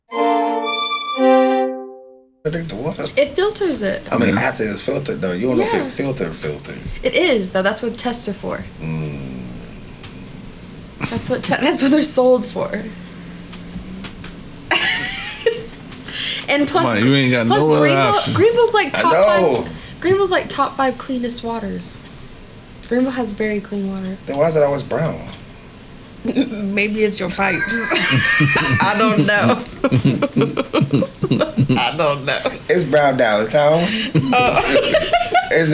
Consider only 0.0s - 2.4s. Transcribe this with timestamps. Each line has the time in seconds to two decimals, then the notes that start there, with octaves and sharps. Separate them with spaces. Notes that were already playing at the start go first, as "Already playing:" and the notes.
0.13 A#3 D4 A4 C6
0.64 D6
1.16 C4 G4